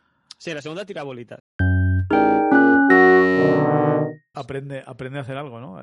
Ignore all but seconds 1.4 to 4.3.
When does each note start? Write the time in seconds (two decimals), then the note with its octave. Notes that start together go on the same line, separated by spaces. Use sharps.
1.59 F#2 G6
2.11 A1 D#4 G#4 A#4 D5 G5
2.52 A#2 C#4 F#6
2.90 F#2 F#4 E6 A#6
3.36 B2 D3 D#3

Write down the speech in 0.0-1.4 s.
Sí, la segunda tira bolitas.